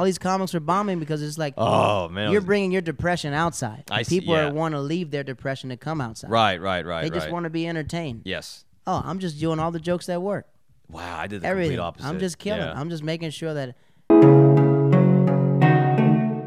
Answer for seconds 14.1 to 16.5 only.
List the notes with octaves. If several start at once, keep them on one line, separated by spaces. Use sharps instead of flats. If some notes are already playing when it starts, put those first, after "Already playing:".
Already playing: A3 E4 G#4
C#3
C#3
F#3
C#3
D#3 D#4 F#4
A3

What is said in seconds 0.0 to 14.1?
these comics were bombing because it's like Oh man, you're was- bringing your depression outside. I see, people yeah. want to leave their depression to come outside. right, right, right, They just right. want to be entertained. yes. Oh, I'm just doing all the jokes that work. Wow, I did the Everything. complete opposite. I'm just killing. Yeah. I'm just making sure that